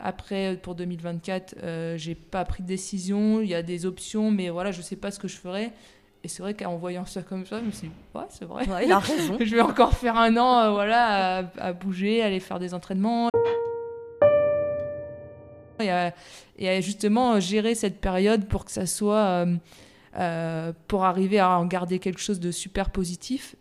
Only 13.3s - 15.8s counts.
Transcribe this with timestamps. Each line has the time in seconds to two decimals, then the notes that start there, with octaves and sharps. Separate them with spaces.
13.34 A#4
14.22 D5